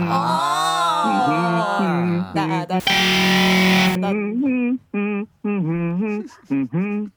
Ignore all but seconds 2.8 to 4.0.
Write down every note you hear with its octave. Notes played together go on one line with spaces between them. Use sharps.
F#3 G5